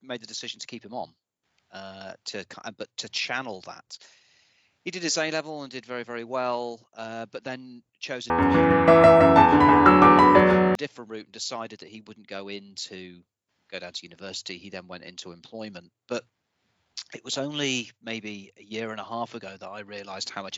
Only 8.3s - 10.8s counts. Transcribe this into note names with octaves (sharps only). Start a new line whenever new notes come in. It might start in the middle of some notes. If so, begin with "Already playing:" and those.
Already playing: E2
F#2
E3
E3
E3 E5
E3 E5
F#2 E5
E2 A5
D3
B5
E2
F#3 E6
E2 D6
E2 B5
F#3 D5
F#3